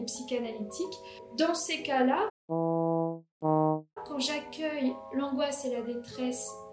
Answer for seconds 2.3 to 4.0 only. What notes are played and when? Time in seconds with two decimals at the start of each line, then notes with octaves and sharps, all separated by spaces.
2.50 E3
3.43 D#3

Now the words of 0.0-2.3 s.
et psychanalytiques. Dans ces cas-là,